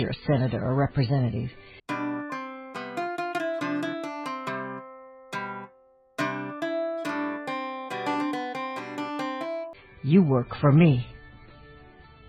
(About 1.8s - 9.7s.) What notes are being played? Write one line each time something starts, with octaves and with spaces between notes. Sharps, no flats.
B2 G3 D4
C4
C3 G3 B3
F4
F4
F4
E4
C3 F3 D4
E4
D4
C4
C3 G3
B2 G3
C3 G3 D4
E4
A2 G3 D4
C4
B2 G3 B3
D4
C4
B3
C4
B2 G3 D4
D4
C4
E4